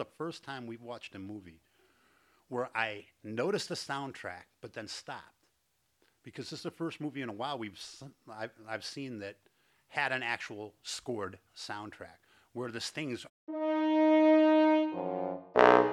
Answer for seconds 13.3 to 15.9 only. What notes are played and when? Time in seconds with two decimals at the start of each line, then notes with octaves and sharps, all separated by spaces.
13.49 D#4
14.93 F#2 F3
15.55 B1 D#4 G#4